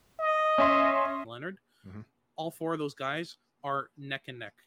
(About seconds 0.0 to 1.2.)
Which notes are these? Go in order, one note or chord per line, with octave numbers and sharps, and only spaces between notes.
D#5
C#4 E5 C6